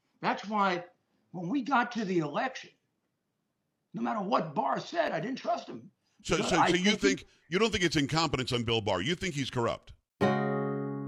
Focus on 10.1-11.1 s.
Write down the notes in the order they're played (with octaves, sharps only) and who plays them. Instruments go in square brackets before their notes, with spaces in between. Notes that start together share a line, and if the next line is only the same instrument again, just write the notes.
[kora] C#3 G#3 F#4